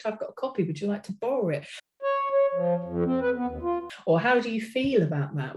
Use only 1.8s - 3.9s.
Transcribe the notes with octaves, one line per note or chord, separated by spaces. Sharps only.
C#5
C#5
F3
F2
C4
B4
B3
D#2
F4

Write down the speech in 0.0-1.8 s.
I've got a copy. Would you like to borrow it?